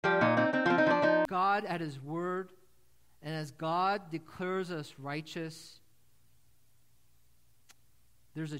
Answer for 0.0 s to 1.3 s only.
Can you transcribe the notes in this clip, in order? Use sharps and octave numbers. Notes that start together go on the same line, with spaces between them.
F3 G3 G4
A#2 D#4
C4 D#4
C4 D#4
F3 C4 F4
D#4
F3 D4
F3 D#4